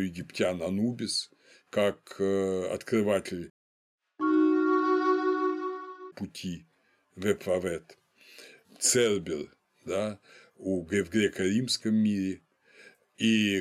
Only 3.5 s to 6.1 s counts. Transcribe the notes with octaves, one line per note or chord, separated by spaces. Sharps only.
D#4 F#4 C#6 F6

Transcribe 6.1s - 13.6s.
пути Вепвавет, Цербер, да, у, в греко-римском мире, и